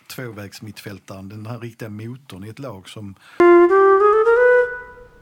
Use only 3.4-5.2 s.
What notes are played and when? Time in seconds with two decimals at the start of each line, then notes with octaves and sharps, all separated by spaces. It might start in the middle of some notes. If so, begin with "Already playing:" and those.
Already playing: F4
3.69 G4
4.00 G#4
4.13 A4
4.25 A#4
4.37 B4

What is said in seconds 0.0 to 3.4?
tvåvägsmittfältaren. Den här riktiga motorn i ett lag som,